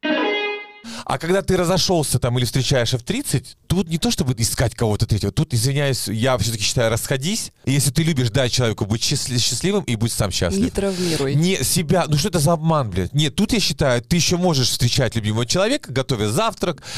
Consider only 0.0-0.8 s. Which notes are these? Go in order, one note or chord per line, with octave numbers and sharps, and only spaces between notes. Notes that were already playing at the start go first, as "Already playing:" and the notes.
D#4
C#4
B4
G#4